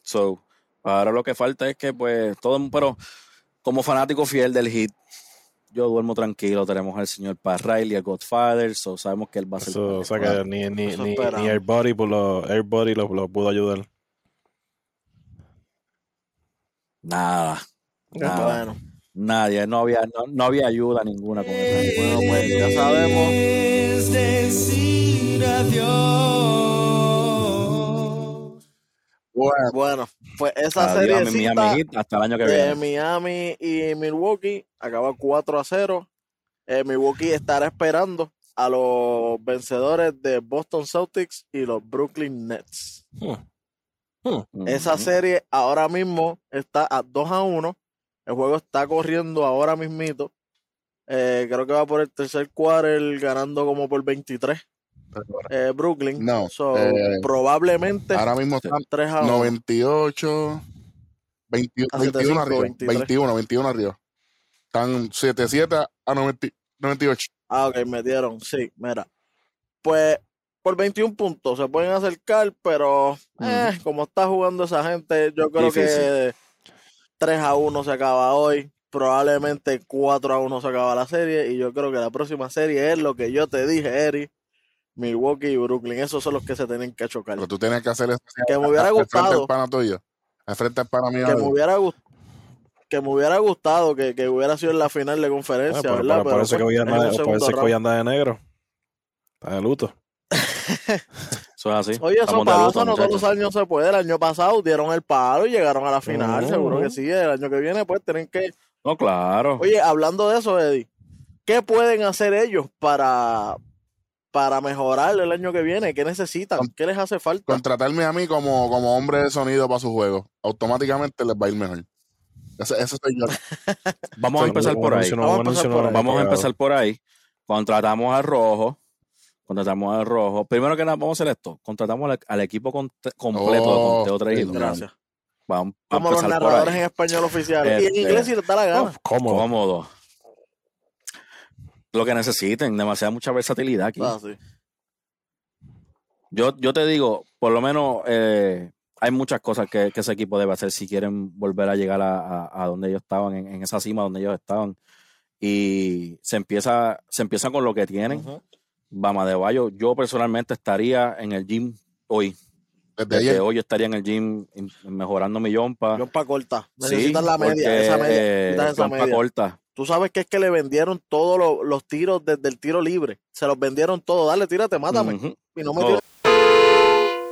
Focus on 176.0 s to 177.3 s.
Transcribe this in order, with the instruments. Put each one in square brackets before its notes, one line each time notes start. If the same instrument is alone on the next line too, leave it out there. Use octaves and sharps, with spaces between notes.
[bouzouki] A#3 G#4 [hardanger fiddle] F4 B4 [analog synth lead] A4